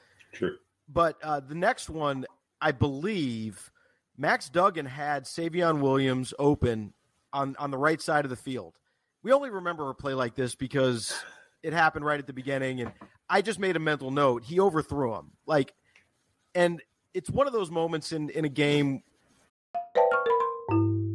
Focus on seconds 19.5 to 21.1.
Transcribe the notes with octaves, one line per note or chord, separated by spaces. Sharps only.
F5
B4 C5 D5 E5 G5 A5
C#6 F6
A#4 B5
C6
G#2 E4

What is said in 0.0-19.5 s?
True. But uh, the next one, I believe, Max Duggan had Savion Williams open on on the right side of the field. We only remember a play like this because it happened right at the beginning, and I just made a mental note. He overthrew him, like, and it's one of those moments in in a game